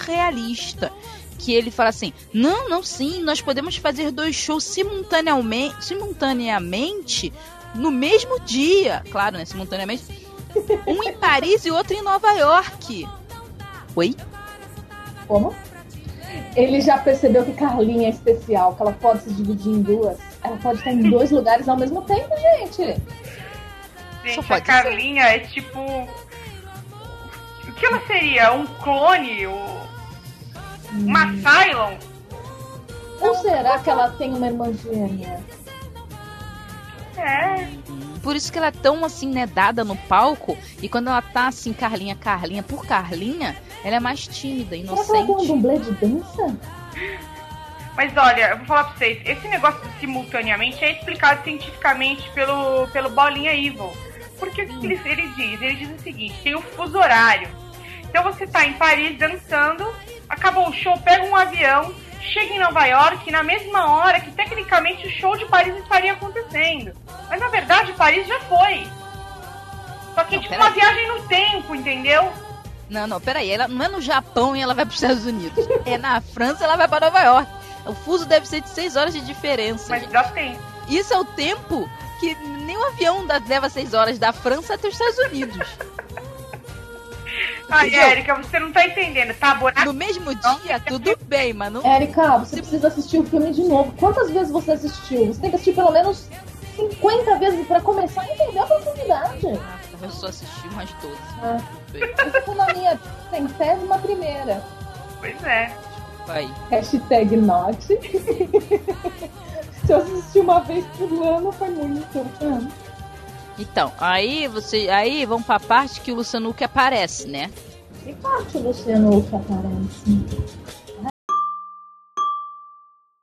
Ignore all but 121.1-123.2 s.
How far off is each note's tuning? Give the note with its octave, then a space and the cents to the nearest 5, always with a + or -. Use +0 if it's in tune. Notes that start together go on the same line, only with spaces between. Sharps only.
D6 +10
D6 -5